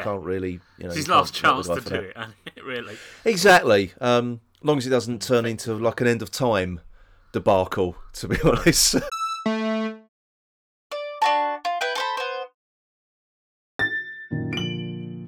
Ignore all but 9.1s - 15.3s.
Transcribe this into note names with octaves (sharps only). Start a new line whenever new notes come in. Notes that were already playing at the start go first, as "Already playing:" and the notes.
E6
A3
D5
D4 F#4 A5
F4
E4 B4 G5
A4 C5 B5
B3 C5
A6
F#2 A#2 D#3
A#2 D3 F3 D7 F#7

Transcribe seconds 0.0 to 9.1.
I can't really, you know, It's his last chance to do for it, really. Exactly. Um, as long as it doesn't turn into like an end of time debacle. To be honest.